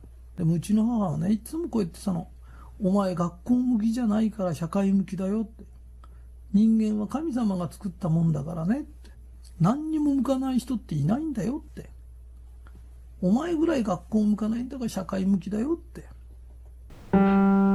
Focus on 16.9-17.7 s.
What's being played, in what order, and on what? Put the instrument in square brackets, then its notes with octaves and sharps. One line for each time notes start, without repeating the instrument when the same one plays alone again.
[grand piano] G3